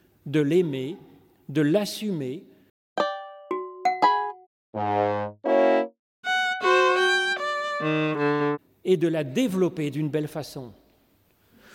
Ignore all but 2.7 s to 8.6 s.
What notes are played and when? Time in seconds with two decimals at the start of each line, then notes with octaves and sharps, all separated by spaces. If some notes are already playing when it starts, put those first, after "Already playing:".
2.98 D5 G5
3.51 F#4
3.85 F#5
4.02 G#4 G#5 B5
4.75 G#2
5.45 A#3 C#4 E4 F#4 C#5
6.26 F#5
6.62 F#4 C5
6.99 G5
7.40 D5
7.81 D#3
8.18 D3